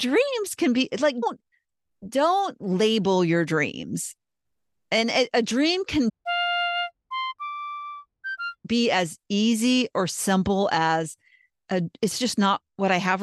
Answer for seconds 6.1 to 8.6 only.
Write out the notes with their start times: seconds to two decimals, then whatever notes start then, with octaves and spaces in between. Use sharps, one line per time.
6.26 F5
7.11 C6
7.40 D6
8.24 G6
8.39 F6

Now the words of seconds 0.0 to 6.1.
dreams can be like, don't, don't label your dreams. And a, a dream can